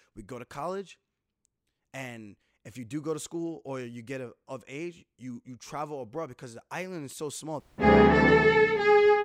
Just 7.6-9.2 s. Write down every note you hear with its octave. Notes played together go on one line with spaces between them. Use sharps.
D2 C3 E3 G3 G#4
A4
G#4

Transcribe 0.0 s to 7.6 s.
We go to college, and if you do go to school or you get a, of age, you you travel abroad because the island is so small.